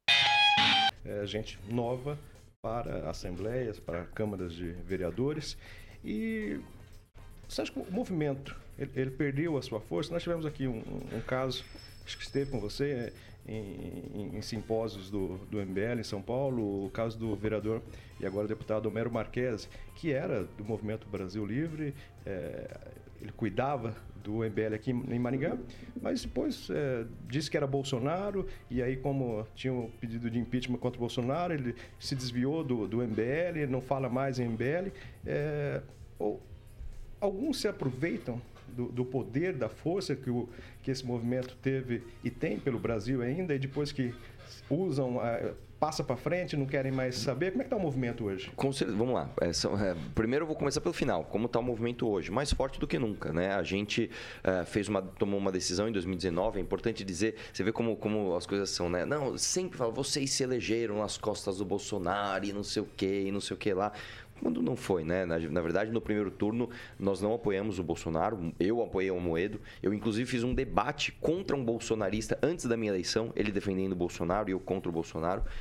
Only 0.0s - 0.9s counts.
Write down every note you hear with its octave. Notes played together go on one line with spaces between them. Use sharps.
F5 G#5
G#5
A3 C#4
G5